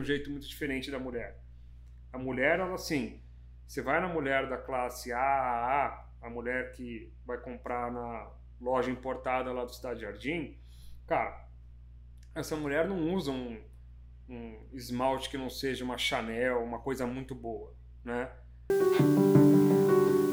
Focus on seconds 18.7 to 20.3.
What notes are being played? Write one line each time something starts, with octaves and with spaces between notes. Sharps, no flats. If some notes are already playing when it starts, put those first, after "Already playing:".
Already playing: G4
F#4
D3
G3
D3
G3
G3
F#4
F#4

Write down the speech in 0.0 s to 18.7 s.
um jeito muito diferente da mulher. A mulher, ela assim, você vai na mulher da classe AAA, a mulher que vai comprar na loja importada lá do Cidade Jardim, cara, essa mulher não usa um, um esmalte que não seja uma Chanel, uma coisa muito boa, né?